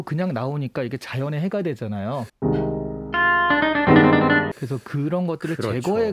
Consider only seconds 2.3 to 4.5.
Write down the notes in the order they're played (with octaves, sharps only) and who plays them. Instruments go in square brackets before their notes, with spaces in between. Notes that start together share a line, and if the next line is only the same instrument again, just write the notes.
[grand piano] C2 C3 D#3 G#3
[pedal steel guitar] F4
D4
D#4
D4
[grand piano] G2 D#3 G#3 B3 D#4 [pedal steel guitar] C4
[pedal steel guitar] D4
C4
D4
C4
D4